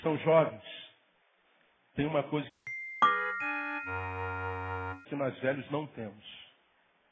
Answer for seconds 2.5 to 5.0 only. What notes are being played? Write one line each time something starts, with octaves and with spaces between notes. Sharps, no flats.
C7
G#4 B4 D6 F6 A#6
D4 G#5 D#7
F#2 A#4